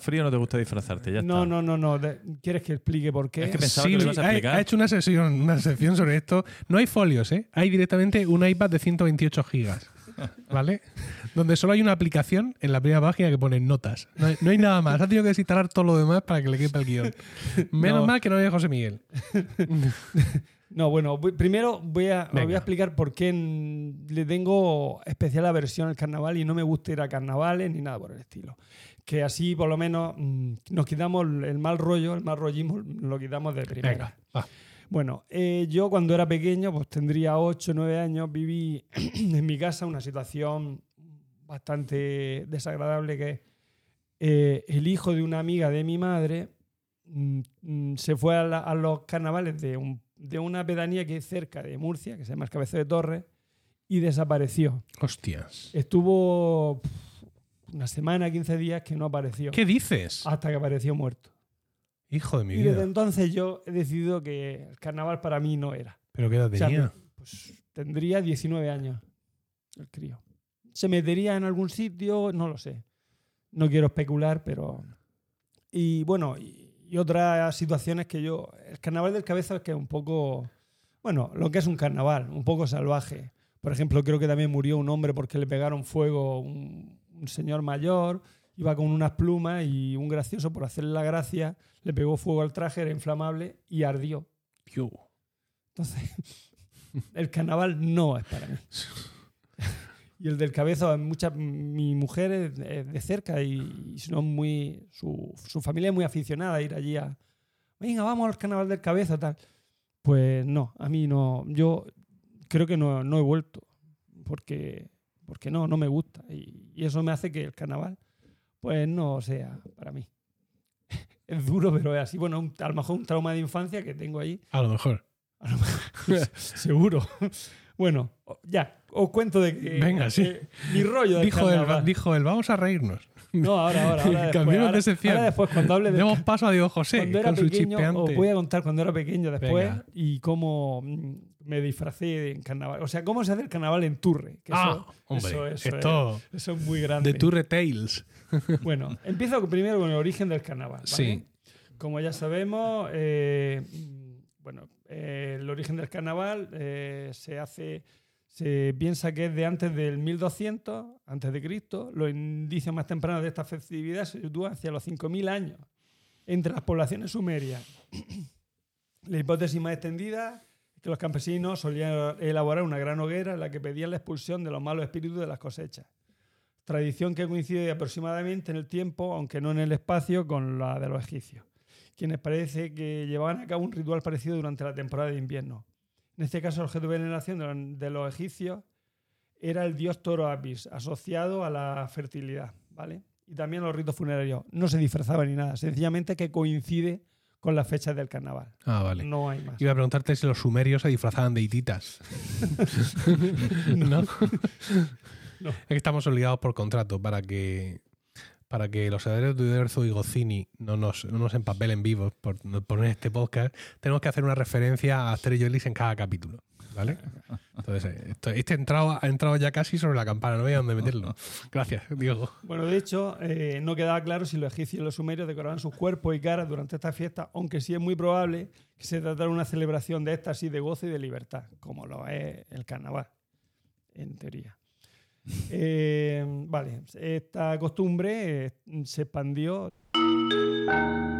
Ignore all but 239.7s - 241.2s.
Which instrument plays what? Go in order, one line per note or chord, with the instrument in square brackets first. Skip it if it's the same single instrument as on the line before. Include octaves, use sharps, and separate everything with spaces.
[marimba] B2 A#3 E4
G#4
D#2 D#3 A#3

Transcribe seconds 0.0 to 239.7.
frío y no te gusta disfrazarte. Ya no, está. no, no, no. ¿Quieres que explique por qué? Es que pensaba Sí, que lo ibas a ha- explicar. Ha, hecho una sesión, una sección sobre esto. No hay folios, ¿eh? Hay directamente un iPad de 128 gigas. ¿Vale? Donde solo hay una aplicación en la primera página que pone notas. No hay, no hay nada más. Ha tenido que desinstalar todo lo demás para que le quepa el guion. Menos No. mal que no hay José Miguel. No, bueno, voy- primero voy a, Venga. voy a explicar por qué le tengo especial aversión al carnaval y no me gusta ir a carnavales ni nada por el estilo. Que así por lo menos mm, nos quitamos el mal rollo, el mal rollismo, lo quitamos de primera. Venga, va. Bueno, eh, yo cuando era pequeño, pues tendría 8 o 9 años, viví en mi casa una situación bastante desagradable que eh, el hijo de una amiga de mi madre mm, mm, se fue a, la- a los carnavales de, un- de una pedanía que es cerca de Murcia, que se llama el Cabezo de Torres, y desapareció. Hostias. Estuvo una semana, 15 días que no apareció, ¿Qué dices? hasta que apareció muerto. Hijo de mi Y desde vida. entonces yo he decidido que el carnaval para mí no era. ¿Pero qué edad O sea, tenía? pues tendría 19 años el crío. ¿Se metería en algún sitio? No lo sé. No quiero especular, pero... Y bueno, y, y otras situaciones que yo... El carnaval del cabeza es que es un poco... Bueno, lo que es un carnaval, un poco salvaje. Por ejemplo, creo que también murió un hombre porque le pegaron fuego un, un señor mayor, iba con unas plumas y un gracioso, por hacerle la gracia, le pegó fuego al traje, era inflamable y ardió. Entonces, el carnaval no es para mí. Y el del cabezo, muchas, mi mujer es de cerca y, y muy, su, su familia es muy aficionada a ir allí a, venga, vamos al carnaval del cabezo, tal. Pues no, a mí no, yo creo que no, no he vuelto, porque, porque no, no me gusta. Y, y eso me hace que el carnaval, pues no sea para mí. Es duro, pero es así. Bueno, un- a lo mejor un trauma de infancia que tengo ahí, A lo mejor. Seguro. Bueno, ya, os cuento de que. Venga, sí. eh, mi rollo del Dijo él, dijo él, vamos a reírnos. No, ahora, ahora, ahora. después, Cambiemos ahora, de sección. ahora después, cuando hable de. Demos paso a Diego José Cuando era con su pequeño, chispeante. os voy a contar cuando era pequeño después Venga. y cómo mm, me disfracé en carnaval. O sea, cómo se hace el carnaval en Turre. que Ah, eso, hombre, eso, eso esto- es, eso es muy grande. De Tour Tales. Bueno, empiezo primero con el origen del carnaval. ¿vale? Sí. Como ya sabemos, eh, bueno, eh, el origen del carnaval eh, se hace, se piensa que es de antes del 1200, antes de Cristo. Los indicios más tempranos de esta festividad se sitúan hacia los 5.000 años entre las poblaciones sumerias. La hipótesis más extendida es que los campesinos solían elaborar una gran hoguera en la que pedían la expulsión de los malos espíritus de las cosechas. Tradición que coincide aproximadamente en el tiempo, aunque no en el espacio, con la de los egipcios, quienes parece que llevaban a cabo un ritual parecido durante la temporada de invierno. En este caso, el objeto de veneración de los- egipcios era el dios Toro Apis, asociado a la fertilidad, ¿vale? Y también los ritos funerarios. No se disfrazaba ni nada, sencillamente que coincide con las fechas del carnaval. Ah, vale. No hay más. Iba a preguntarte si los sumerios se disfrazaban de hititas. ¿No? Es que estamos obligados por contrato para que para que los herederos de Uderzo y Gocini no nos, no nos empapelen vivos por poner este podcast, tenemos que hacer una referencia a Asterix y en cada capítulo. ¿Vale? Entonces, eh, esto- este entrado, ha entrado ya casi sobre la campana, no veía dónde meterlo. Gracias, Diego. Bueno, de hecho, eh, no quedaba claro si los egipcios y los sumerios decoraban sus cuerpos y caras durante esta fiesta, aunque sí es muy probable que se tratara de una celebración de éxtasis, de gozo y de libertad, como lo es el carnaval, en teoría. Eh, vale, esta costumbre eh, se expandió